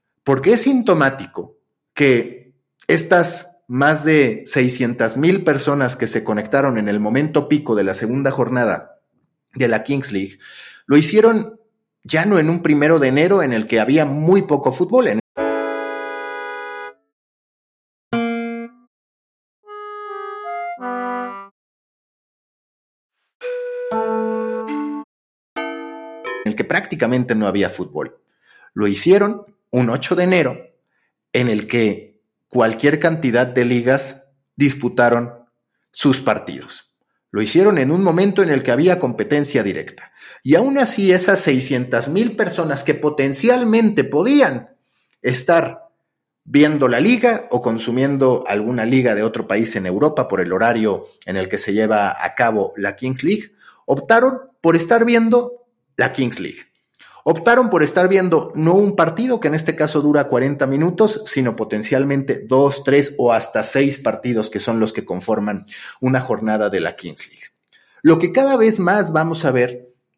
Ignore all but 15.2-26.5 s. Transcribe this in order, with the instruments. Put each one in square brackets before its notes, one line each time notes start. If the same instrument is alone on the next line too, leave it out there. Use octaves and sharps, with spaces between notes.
[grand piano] C#4 E4 A4 [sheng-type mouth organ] G#4 B4
[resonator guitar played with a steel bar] A#3
[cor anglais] G#4
[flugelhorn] G4
F5
[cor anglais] G3 [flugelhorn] B3
[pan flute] B4
[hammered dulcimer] A3
[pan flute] D4
[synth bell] C#4 E4 A#4 E5 A5
F#4 G4 B4